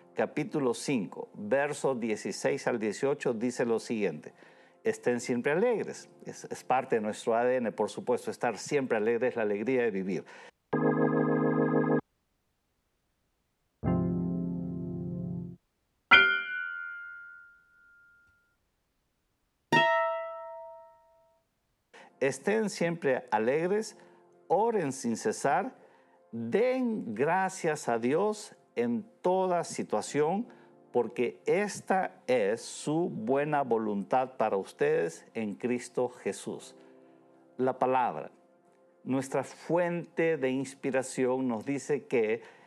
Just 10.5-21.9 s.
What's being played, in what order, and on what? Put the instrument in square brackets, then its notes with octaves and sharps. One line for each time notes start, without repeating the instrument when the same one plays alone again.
[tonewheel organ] D#3 A#3 C4 G#4
[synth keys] D2 G#2 C3 F3
[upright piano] F6 F#6 C7 D7 G7
[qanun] E5 A#5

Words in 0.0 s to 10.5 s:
capítulo 5, versos 16 al 18 dice lo siguiente estén siempre alegres. Es, parte de nuestro ADN, por supuesto, estar siempre alegres, la alegría de vivir.